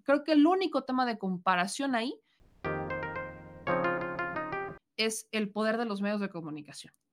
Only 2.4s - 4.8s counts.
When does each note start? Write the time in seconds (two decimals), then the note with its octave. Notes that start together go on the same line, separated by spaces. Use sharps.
2.64 F2 D#3 A#3 G4
2.90 C5
3.03 A#4
3.16 C5
3.67 C#3 F3 C4 D#4 C#5
3.84 F4
4.01 F4
4.19 F4
4.36 D#4
4.52 G4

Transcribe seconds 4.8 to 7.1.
es el poder de los medios de comunicación.